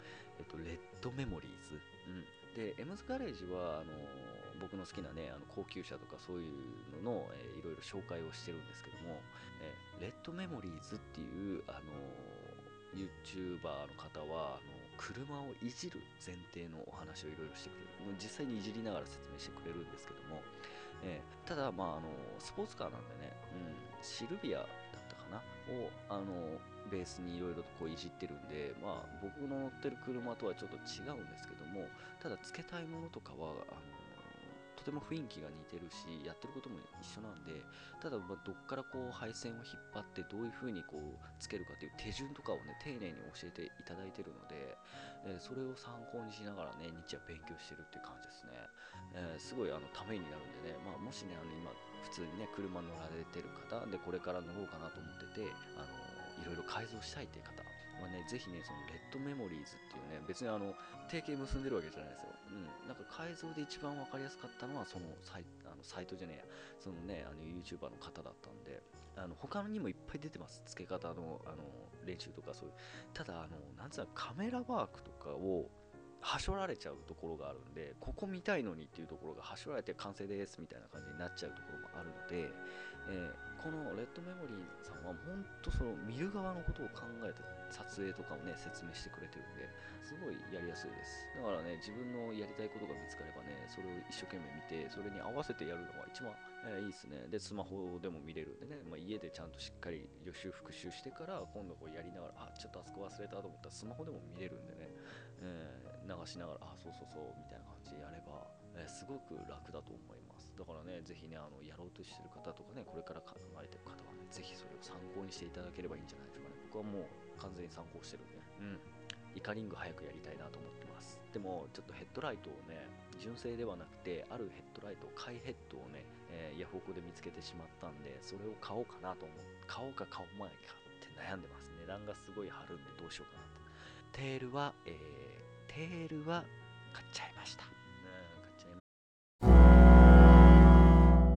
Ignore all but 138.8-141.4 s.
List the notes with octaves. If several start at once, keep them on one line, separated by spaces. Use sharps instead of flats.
B1 E3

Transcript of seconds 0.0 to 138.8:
えっと、レッドメモリーズ。うん、で、エムズガレージは、あの僕の好きなね、あの高級車とかそういうのの、えーいろいろ紹介をしてるんですけども、えーレッドメモリーズっていう、あの YouTuber の方は、あの車をいじる前提のお話をいろいろしてくれる。もう実際にいじりながら説明してくれるんですけども、えーただ、まあ、あのスポーツカーなんでね、うん、シルビアだったかな？をあのベースにいろいろとこういじってるんで、まあ、僕の乗ってる車とはちょっと違うんですけどもただ付けたいものとかはあのとても雰囲気が似てるしやってることも一緒なんでただまどっからこう配線を引っ張ってどういう風にこうつけるかっていう手順とかをね丁寧に教えていただいてるので、えーそれを参考にしながらね日夜勉強してるっていう感じですね、えーすごいあのためになるんでね、まあ、もしねあの今普通にね車乗られてる方でこれから乗ろうかなと思っててあのいろいろ改造したいっていう方はね、ぜひね、そのレッドメモリーズっていうね、別にあの、提携結んでるわけじゃないですよ。うん。なんか改造で一番わかりやすかったのは、そのサイあのサイトじゃねえや、そのね、あの YouTuber の方だったんで、あの他にもいっぱい出てます。付け方のあの練習とかそういう。ただ、あの、なんつうの、カメラワークとかを、はしょられちゃうところがあるんで、ここ見たいのにっていうところがはしょられて完成ですみたいな感じになっちゃうところもあるので、えーこのレッドメモリーさんは本当その見る側のことを考えて撮影とかをね説明してくれてるんですごいやりやすいです。だからね自分のやりたいことが見つかればねそれを一生懸命見てそれに合わせてやるのが一番、えーいいですね。でスマホでも見れるんでね、まあ、家でちゃんとしっかり予習復習してから今度こうやりながらあちょっとあそこ忘れたと思ったらスマホでも見れるんでね、えー流しながらあそうそうそうみたいな感じでやれば、えーすごく楽だと思います。だからねぜひねあのやろうとしてる方とかねこれから考えてる方はねぜひそれを参考にしていただければいいんじゃないでしょうかね。僕はもう完全に参考してるんで。うん。イカリング早くやりたいなと思ってます。でもちょっとヘッドライトをね純正ではなくてあるヘッドライトカイヘッドをね、えーヤフオクで見つけてしまったんでそれを買おうかなと思って買おうか買おうまいかって悩んでます。値段がすごい張るんでどうしようかなってテールは、えーテールは買っちゃいました。